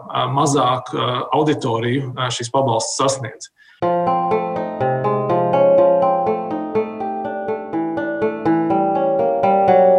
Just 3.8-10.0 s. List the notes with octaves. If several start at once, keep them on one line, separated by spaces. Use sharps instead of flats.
F3
C4
A3
D#4
C3
G#3
F3
C#4
F3
C4
A3
D#4
A3
G4
D4
A3
E3
D4
A3
E3
G3
C#4
A#3
G3
F#3